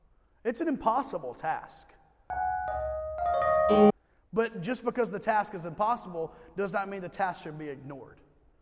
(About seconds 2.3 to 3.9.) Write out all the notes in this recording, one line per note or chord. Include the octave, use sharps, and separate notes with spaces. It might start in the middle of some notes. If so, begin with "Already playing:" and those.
Already playing: F#5 G#5
D#5
F5
D#5
C#5
D#5
D#3 G#3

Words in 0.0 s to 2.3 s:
It's an impossible task.